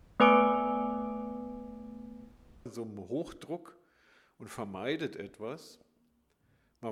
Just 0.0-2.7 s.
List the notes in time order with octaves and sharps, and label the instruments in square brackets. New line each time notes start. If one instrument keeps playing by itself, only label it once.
[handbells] A3 B3 B4 G#5 D6 D7